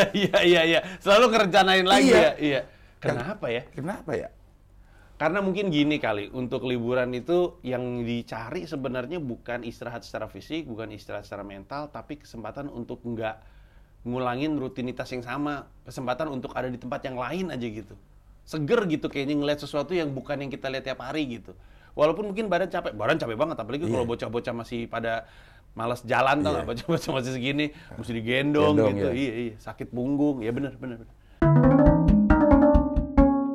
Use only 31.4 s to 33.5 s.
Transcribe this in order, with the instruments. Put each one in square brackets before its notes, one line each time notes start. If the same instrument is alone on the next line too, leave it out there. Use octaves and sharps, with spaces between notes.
[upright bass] D3 [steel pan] E4
[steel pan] B3
[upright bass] D#3 [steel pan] C4
[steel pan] C#4
D4
[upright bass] E3 [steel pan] D#4
[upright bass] G#3
[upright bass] A3 [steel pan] D#4
[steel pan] D4
[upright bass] A#3 [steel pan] C#4
[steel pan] D4
[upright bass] C4
C4
[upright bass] B3 [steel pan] C#4